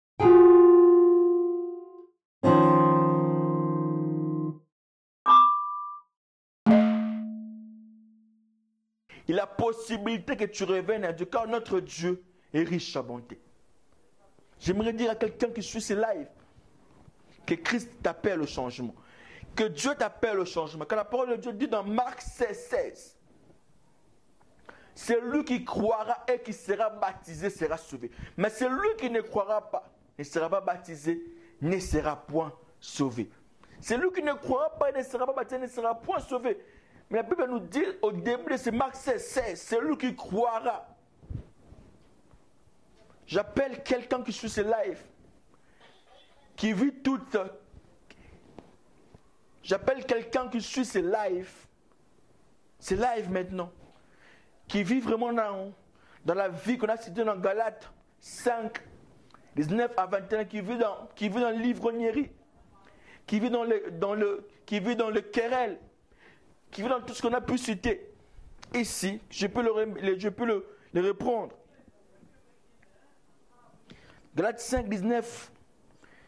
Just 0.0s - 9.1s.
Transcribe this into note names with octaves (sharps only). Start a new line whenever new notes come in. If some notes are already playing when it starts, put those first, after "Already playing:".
F4 F#4 G#4 G5
D#3 F3 C#4
B5 D6
A3 D#5